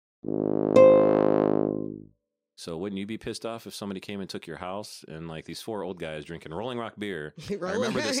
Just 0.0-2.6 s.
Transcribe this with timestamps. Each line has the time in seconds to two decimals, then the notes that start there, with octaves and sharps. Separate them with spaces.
0.24 G#1
0.76 C5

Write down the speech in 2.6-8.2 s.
So wouldn't you be pissed off if somebody came and took your house and like these four old guys drinking Rolling Rock beer? I remember this.